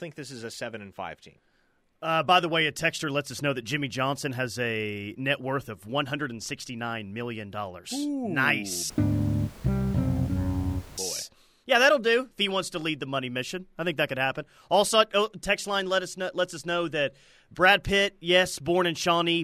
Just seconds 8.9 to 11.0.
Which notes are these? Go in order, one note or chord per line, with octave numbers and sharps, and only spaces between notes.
D2 G#2 B3 D4
C2 E3 G3
F1 B1 A#2 C4
E1 B1 F#2 C#4